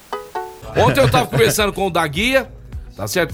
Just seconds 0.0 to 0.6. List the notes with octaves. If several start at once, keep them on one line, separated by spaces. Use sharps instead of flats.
G#4 B4
F#4 A4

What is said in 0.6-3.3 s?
Ontem eu tava conversando com o Daguia, tá certo?